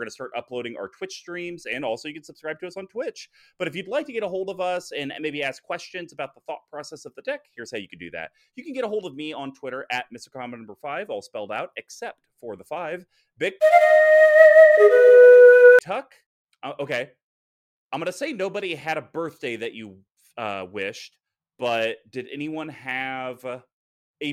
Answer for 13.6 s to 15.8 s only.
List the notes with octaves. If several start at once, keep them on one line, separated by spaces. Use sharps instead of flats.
D#5
F5
D#5
G#4
B4